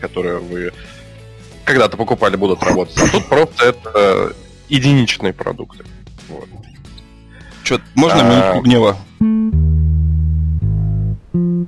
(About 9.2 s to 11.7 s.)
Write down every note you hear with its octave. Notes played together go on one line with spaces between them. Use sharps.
A3
D#2
G#1
F3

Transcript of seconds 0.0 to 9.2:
которые вы когда-то покупали, будут работать. А тут просто это единичные продукты. Вот. Что, можно а, минутку гнева?